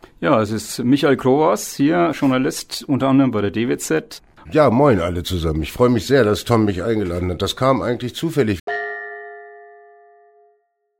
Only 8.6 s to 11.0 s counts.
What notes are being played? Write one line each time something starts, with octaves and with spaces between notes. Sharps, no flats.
G#4 F5 A6 A#6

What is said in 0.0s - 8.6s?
Ja, es ist Michael Kroas, hier Journalist unter anderem bei der DWZ. Ja, moin alle zusammen. Ich freue mich sehr, dass Tom mich eingeladen hat. Das kam eigentlich zufällig.